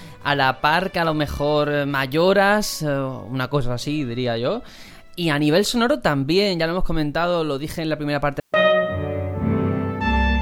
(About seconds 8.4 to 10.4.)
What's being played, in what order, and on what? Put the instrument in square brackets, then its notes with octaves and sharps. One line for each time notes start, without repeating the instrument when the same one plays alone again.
[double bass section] F#3 [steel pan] D#5
[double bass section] F#2 [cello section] D3
[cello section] D2 C3 [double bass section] G2 E3 A3 [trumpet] A4
[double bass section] C2 [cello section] G3 A#3 [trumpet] A5